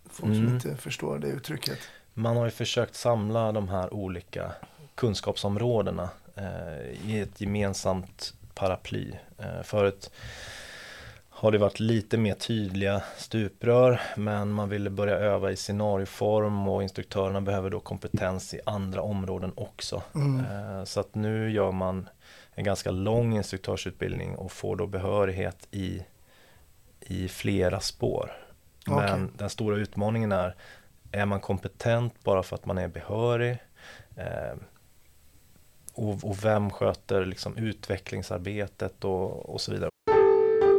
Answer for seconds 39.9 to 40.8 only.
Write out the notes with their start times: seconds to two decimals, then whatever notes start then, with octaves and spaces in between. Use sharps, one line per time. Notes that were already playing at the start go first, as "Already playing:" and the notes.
40.07 A4
40.12 G4
40.61 G4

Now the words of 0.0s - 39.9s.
folk som Mm. inte förstår det uttrycket. Man har ju försökt samla de här olika kunskapsområdena eh, i ett gemensamt paraply. Eh, förut har det varit lite mer tydliga stuprör men man ville börja öva i scenarioform och instruktörerna behöver då kompetens i andra områden också. Mm. Eh, så att nu gör man en ganska lång instruktörsutbildning och får då behörighet i, i flera spår. Men Okej. den stora utmaningen är, är man kompetent bara för att man är behörig? Eh, och, och vem sköter liksom utvecklingsarbetet och, och så vidare.